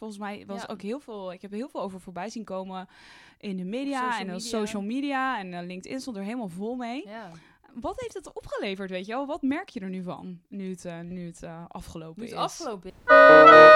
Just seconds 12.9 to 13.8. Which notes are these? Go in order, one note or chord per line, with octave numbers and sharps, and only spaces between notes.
C#4 B4 D#5
D#3
E5
A#2 B4 D#5